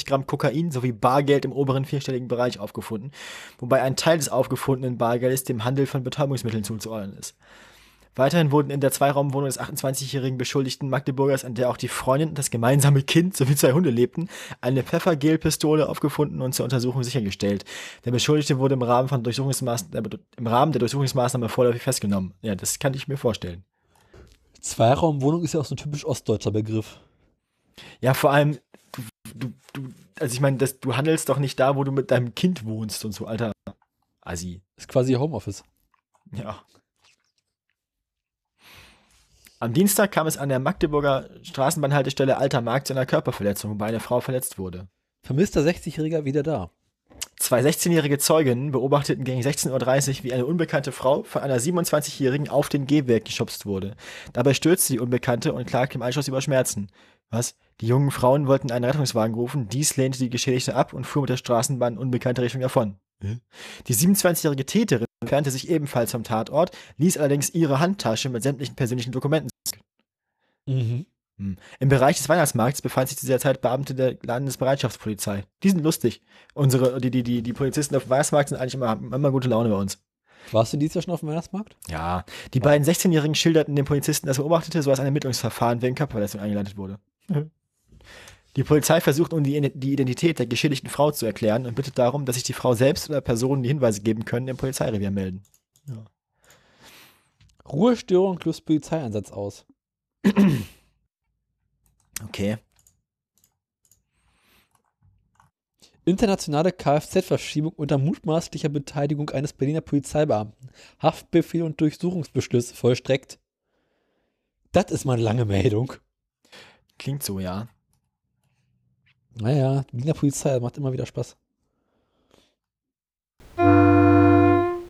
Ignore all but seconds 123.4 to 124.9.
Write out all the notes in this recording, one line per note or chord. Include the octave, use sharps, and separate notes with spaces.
G2 F4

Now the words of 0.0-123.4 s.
Gramm Kokain sowie Bargeld im oberen vierstelligen Bereich aufgefunden, wobei ein Teil des aufgefundenen Bargeldes dem Handel von Betäubungsmitteln zuzuordnen ist. Weiterhin wurden in der Zweiraumwohnung des 28-jährigen Beschuldigten Magdeburgers, an der auch die Freundin und das gemeinsame Kind sowie zwei Hunde lebten, eine Pfeffergelpistole aufgefunden und zur Untersuchung sichergestellt. Der Beschuldigte wurde im Rahmen, von Durchsuchungsmaßnahmen, im Rahmen der Durchsuchungsmaßnahme vorläufig festgenommen. Ja, das kann ich mir vorstellen. Zweiraumwohnung ist ja auch so ein typisch ostdeutscher Begriff. Ja, vor allem, du, du, du also ich meine, das- du handelst doch nicht da, wo du mit deinem Kind wohnst und so, alter Assi. Ist quasi Homeoffice. Ja. Am Dienstag kam es an der Magdeburger Straßenbahnhaltestelle Alter Markt zu einer Körperverletzung, wobei eine Frau verletzt wurde. Vermisster 60-Jähriger wieder da. Zwei 16-jährige Zeugen beobachteten gegen 16.30 Uhr, wie eine unbekannte Frau von einer 27-jährigen auf den Gehweg geschubst wurde. Dabei stürzte die Unbekannte und klagte im Anschluss über Schmerzen. Was? Die jungen Frauen wollten einen Rettungswagen rufen, dies lehnte die Geschädigte ab und fuhr mit der Straßenbahn unbekannte Richtung davon. Die 27-jährige Täterin entfernte sich ebenfalls vom Tatort, ließ allerdings ihre Handtasche mit sämtlichen persönlichen Dokumenten. Mhm. Hm. Im Bereich des Weihnachtsmarkts befand sich zu dieser Zeit Beamte der Landesbereitschaftspolizei. Die sind lustig. Unsere, die, die, die, die Polizisten auf dem Weihnachtsmarkt sind eigentlich immer, immer gute Laune bei uns. Warst du dieses Jahr schon auf dem Weihnachtsmarkt? Ja. Die beiden 16-Jährigen schilderten den Polizisten das beobachtete, sodass ein Ermittlungsverfahren wegen Körperverletzung eingeleitet wurde. Die Polizei versucht nun die Identität der geschädigten Frau zu erklären und bittet darum, dass sich die Frau selbst oder Personen, die Hinweise geben können, im Polizeirevier melden. Ruhestörung löst Polizeieinsatz aus. Okay. Internationale Kfz-Verschiebung unter mutmaßlicher Beteiligung eines Berliner Polizeibeamten. Haftbefehl und Durchsuchungsbeschluss vollstreckt. Das ist mal eine lange Meldung. Klingt so, ja. Naja, die Berliner Polizei macht immer wieder Spaß.